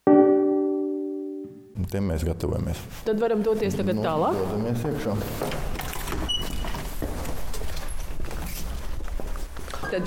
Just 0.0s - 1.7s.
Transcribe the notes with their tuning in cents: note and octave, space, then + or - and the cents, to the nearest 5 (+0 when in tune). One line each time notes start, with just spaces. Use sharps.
D4 +0 G4 -30